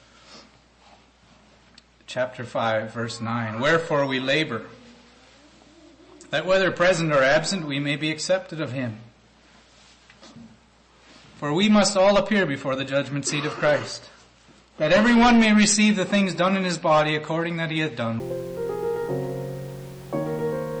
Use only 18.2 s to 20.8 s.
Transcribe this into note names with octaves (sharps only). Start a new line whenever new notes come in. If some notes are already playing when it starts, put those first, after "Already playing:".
Already playing: C3 F3 C4 C5
C5
A#4
G#4
A#4
A#4
C#3 F#3 C4 A#4
D#3 A#3 D#4 C#5
A#4
A#4
C5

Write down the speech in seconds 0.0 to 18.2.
Chapter 5 verse 9. Wherefore we labor, that whether present or absent we may be accepted of him. For we must all appear before the judgment seat of Christ that everyone may receive the things done in his body according that he hath done,